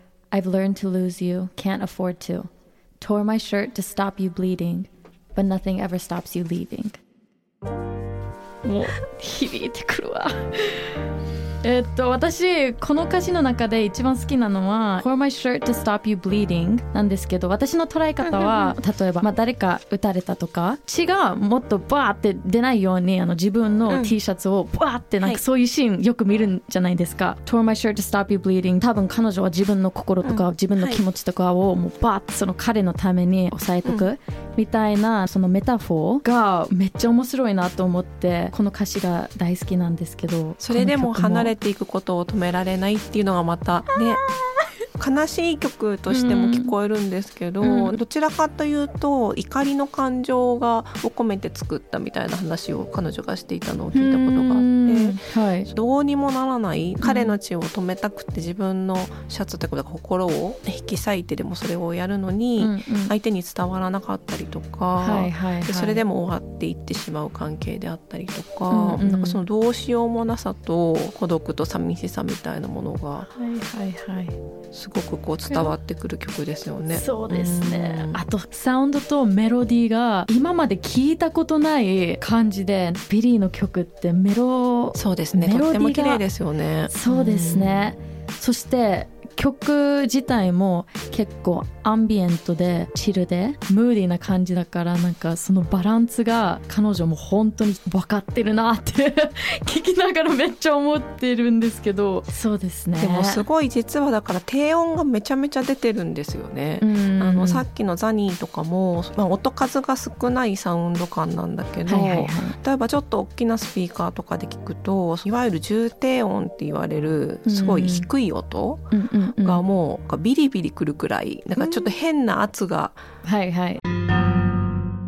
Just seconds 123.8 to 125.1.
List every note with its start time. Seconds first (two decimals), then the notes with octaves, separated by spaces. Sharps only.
123.84 G2 F3
124.09 G1 F#2 F3 F#3 A#3